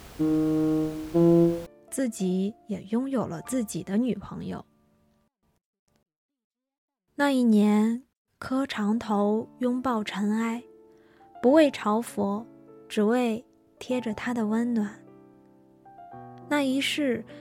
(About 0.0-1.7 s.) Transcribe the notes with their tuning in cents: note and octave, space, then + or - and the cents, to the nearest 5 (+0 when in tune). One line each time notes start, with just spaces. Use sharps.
D#3 +5
E3 +45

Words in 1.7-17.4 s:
自己也拥有了自己的女朋友。那一年，磕长头，拥抱尘埃，不为朝佛，只为贴着他的温暖。那一世，